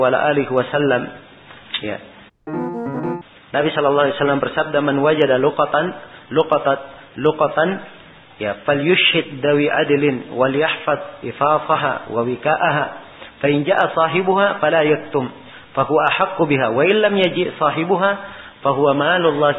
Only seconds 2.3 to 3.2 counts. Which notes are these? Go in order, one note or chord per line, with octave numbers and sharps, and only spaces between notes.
D#3
F3 B3
A#3
C#3
D#3 B3
F3 B3